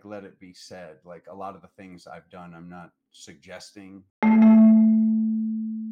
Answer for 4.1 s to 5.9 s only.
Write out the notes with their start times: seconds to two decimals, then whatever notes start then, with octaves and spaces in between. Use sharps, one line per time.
4.23 A3
4.42 A3